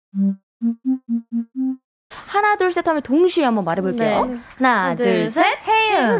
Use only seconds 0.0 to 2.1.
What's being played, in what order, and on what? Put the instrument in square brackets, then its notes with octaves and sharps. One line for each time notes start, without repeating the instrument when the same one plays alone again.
[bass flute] G3
A#3
C4
A#3
A#3
C4